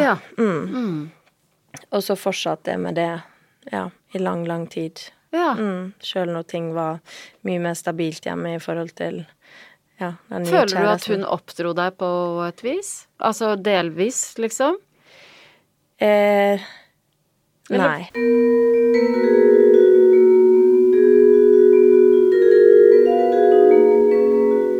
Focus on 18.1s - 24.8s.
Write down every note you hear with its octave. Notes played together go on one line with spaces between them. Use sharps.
B3 A#4
B3
B3
B3
A#3 B4
B4
F#4 A#4
G#4
A#3
F#4
F4 F#4
A#3
A#3
F4
B3
B3
B3 G#4
B3
F#4
F#4
B3
F#4
F4
F4 A#4
G#4
F4 A#4
F4
B3 B4
F5
F#4
B4
F#4 G#4
D#4
A#3
A#3
C#4 B4
A#3
F#4